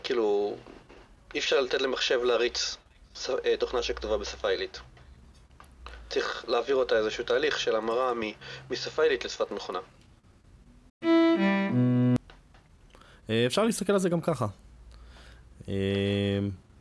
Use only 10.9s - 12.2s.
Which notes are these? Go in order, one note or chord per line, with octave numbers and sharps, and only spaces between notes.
E4
G3
B2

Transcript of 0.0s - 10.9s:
כאילו, אי אפשר לתת למחשב להריץ אה, תוכנה שכתובה בשפה עילית. צריך להעביר אותה איזשהו תהליך של המרה משפה עילית לשפת מכונה.